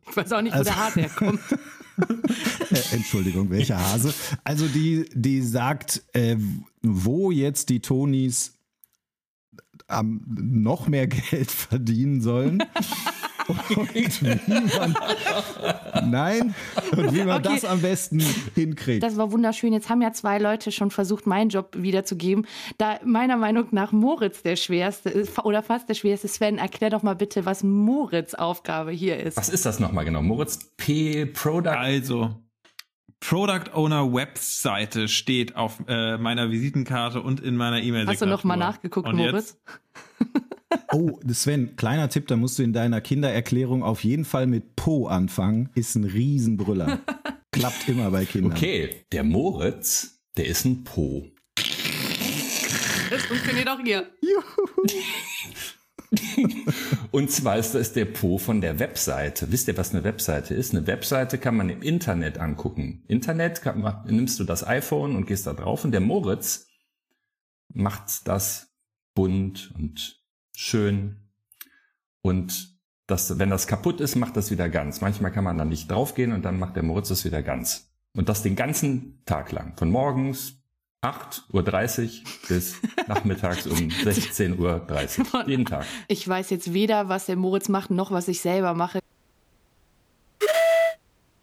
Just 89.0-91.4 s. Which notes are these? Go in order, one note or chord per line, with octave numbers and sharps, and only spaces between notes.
G#4
D#5
E5